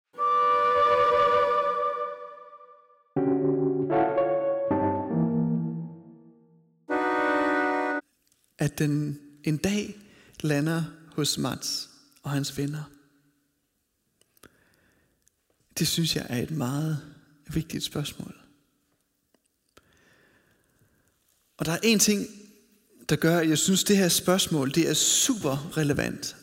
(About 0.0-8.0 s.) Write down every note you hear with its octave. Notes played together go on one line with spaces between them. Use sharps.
B4 D5 D6
D3 C#4 F#4 G4
E4 F4 A4 C#5 F5 F#5
C#5
G2 C4 D#4 G4 A5
E3 A#3
D4 D#4 F#4 B4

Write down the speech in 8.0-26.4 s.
at den en dag lander hos Mats og hans venner. Det synes jeg er et meget vigtigt spørgsmål. Og der er en ting, der gør, at jeg synes, at det her spørgsmål det er super relevant.